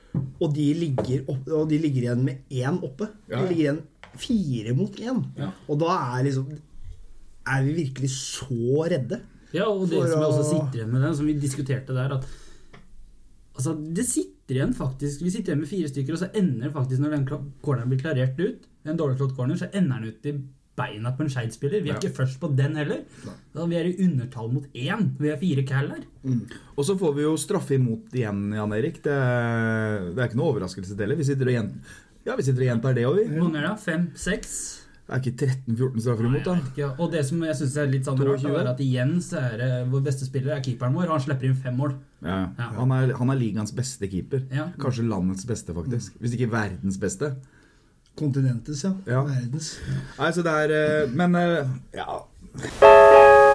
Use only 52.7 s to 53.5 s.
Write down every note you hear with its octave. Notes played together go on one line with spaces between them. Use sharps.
G#4 C#5 E5 A5
G#4 C#5 G#5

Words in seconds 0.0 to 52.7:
Og de ligger, opp, og de ligger igjen med én oppe. De ligger igjen fire mot én. Ja. Og da er liksom Er vi virkelig så redde? Ja, og det som jeg også sitter igjen med den, som vi diskuterte der, at Altså, det sitter igjen faktisk Vi sitter igjen med fire stykker, og så ender det faktisk, når den corneren blir klarert ut, en dårlig slått corner, så ender den ut i beina på en Skeid-spiller. Vi er Ja. ikke først på den heller. Da vi er i undertall mot én. Vi er fire cal her. Og så får vi jo straffe imot igjen, Jan Erik. Det, er- det er ikke noe overraskelse til det. Vi sitter og ja, vi sitter og gjentar det òg, vi. Hvor mange er det? Fem? Seks? Det er ikke 13-14 straffer imot, da. ikke. Og det som jeg syns er litt sånn rart, er at igjen så er det vår beste spiller er keeperen vår, og han slipper inn fem mål. Ja. Ja. Han, er, han er ligaens beste keeper. Ja. Kanskje landets beste, faktisk. Hvis ikke verdens beste. Kontinentets, ja. Ja. Verdens. Nei, så det er eh, Men eh, ja